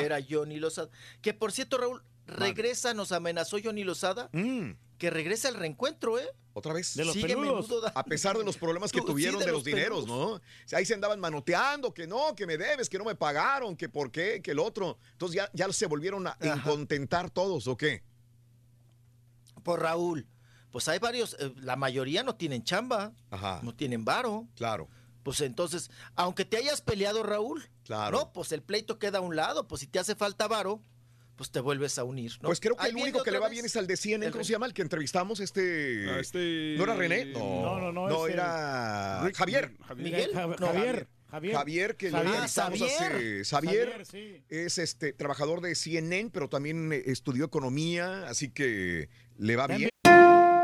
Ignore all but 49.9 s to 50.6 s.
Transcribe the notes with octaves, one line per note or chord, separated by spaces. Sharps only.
F4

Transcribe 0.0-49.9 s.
era Johnny Lozada. Que por cierto, Raúl, regresa, nos amenazó Johnny Lozada. Que regresa al reencuentro, ¿eh? Otra vez. Sigue menudo A pesar de los problemas que Tú, sí, tuvieron de de los los dineros, ¿no? Ahí se andaban manoteando, que no, que me debes, que no me pagaron, que por qué, que el otro. Entonces ya, ya se volvieron a contentar todos, ¿o qué? Por Raúl. Pues hay varios, eh, la mayoría no tienen chamba, Ajá. no tienen varo. Claro. Pues entonces, aunque te hayas peleado, Raúl, Claro. no, pues el pleito queda a un lado, pues si te hace falta varo, pues te vuelves a unir, ¿no? Pues creo que Ahí el viene único que le va vez. bien es al de CNN, El ¿cómo se llama? El que entrevistamos, este... Ah, este- ¿No era René? No, No, no, no, No, ese- era Javier. Javier. Miguel. No, Javier. Javier. Javier, que Javier. lo entrevistamos Ah. Xavier, Xavier, sí. es este trabajador de CNN, pero también eh, estudió economía, así que le va También